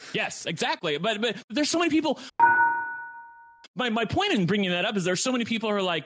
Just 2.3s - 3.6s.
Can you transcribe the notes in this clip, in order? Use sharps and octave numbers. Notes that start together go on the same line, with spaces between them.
A#5 F#6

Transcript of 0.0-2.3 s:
Yes, exactly. But but there's so many people.